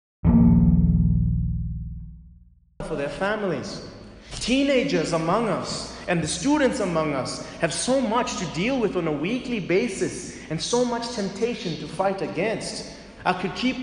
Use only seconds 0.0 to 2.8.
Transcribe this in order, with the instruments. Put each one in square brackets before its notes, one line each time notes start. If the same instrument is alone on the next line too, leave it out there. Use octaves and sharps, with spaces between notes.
[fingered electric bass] D#1 A#1 A#3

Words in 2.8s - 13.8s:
for their families. Teenagers among us and the students among us have so much to deal with on a weekly basis and so much temptation to fight against. I could keep